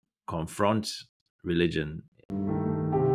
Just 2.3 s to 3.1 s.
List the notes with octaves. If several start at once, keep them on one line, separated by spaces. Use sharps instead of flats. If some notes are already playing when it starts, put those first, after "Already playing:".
Already playing: G2 D#3 A3
D#3 A3
C3 G4